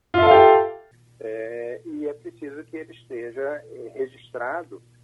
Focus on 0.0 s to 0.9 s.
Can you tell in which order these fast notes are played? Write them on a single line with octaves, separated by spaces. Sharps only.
F4 E5 A4 F5 G4